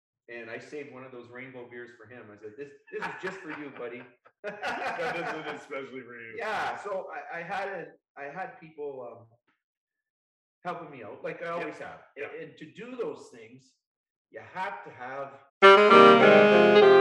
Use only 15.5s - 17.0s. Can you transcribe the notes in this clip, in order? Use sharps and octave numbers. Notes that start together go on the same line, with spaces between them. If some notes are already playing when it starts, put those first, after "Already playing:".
G3
G#3
C3 D#3 G3 A#3
C3 D#3 G3 G#3
C3 F3
G#4
C3 F3 G4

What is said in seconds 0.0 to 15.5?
And I saved one of those rainbow beers for him. I said, this, this is just for you, buddy. That is especially for you. Yeah, so I, I had, a- I had people, um, helping me out, like I always have. yeah. And to do those things, you have to have